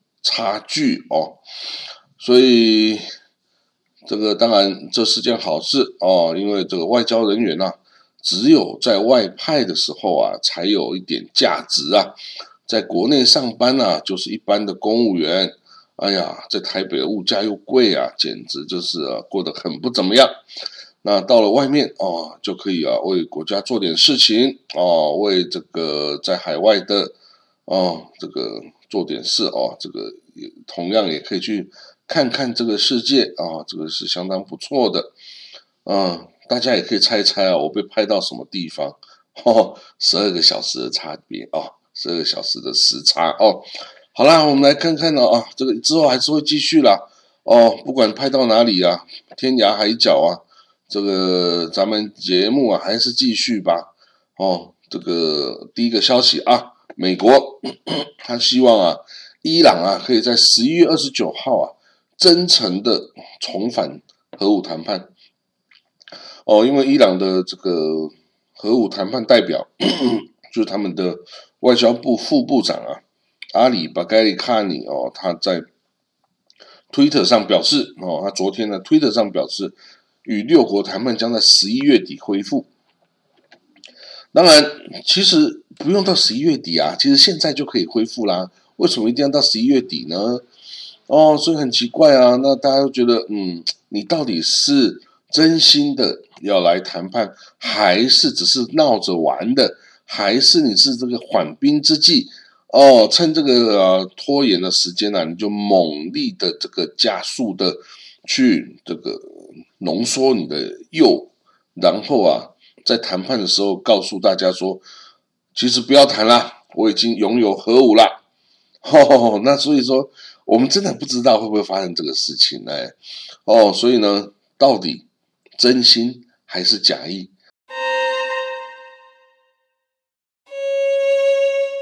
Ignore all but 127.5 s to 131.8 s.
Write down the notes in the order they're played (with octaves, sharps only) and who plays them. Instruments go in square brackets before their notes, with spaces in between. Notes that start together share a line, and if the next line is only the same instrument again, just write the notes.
[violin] C5 A#5
C#5